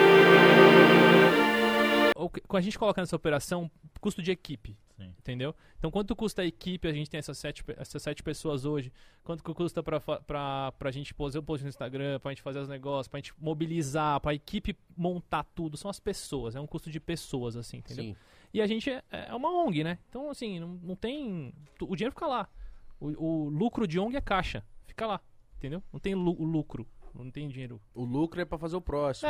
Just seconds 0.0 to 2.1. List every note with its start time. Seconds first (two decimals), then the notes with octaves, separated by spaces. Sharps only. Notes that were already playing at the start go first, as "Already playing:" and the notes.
Already playing: D3 F3 A#3 D#4 G4
1.32 A3 D4 F4 A#4 D5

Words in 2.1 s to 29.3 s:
o que- quando a gente coloca nessa operação, custo de equipe. Sim. Entendeu? Então, quanto custa a equipe? A gente tem essas sete, essas sete pessoas hoje. Quanto que custa pra, pra, pra gente fazer o post no Instagram, pra gente fazer os negócios, pra gente mobilizar, pra equipe montar tudo? São as pessoas, é um custo de pessoas, assim, entendeu? Sim. E a gente é, é uma ONG, né? Então, assim, não, não tem. O dinheiro fica lá. O, o lucro de ONG é caixa. Fica lá. Entendeu? Não tem lu- o lucro. Não tem dinheiro. O lucro é pra fazer o próximo.